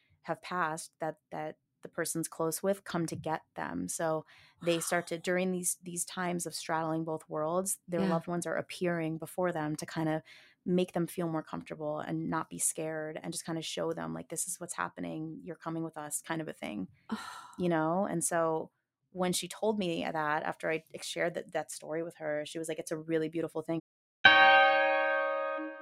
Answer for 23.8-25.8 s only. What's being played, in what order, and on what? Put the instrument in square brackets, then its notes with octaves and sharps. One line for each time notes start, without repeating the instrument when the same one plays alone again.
[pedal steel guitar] D#4 C#5 G5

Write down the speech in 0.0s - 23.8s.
have passed that, that, the person's close with come to get them so they start to during these these times of straddling both worlds their Yeah. loved ones are appearing before them to kind of make them feel more comfortable and not be scared and just kind of show them like this is what's happening. You're coming with us kind of a thing you know? And so when she told me that after i shared that, that story with her she was like it's a really beautiful thing.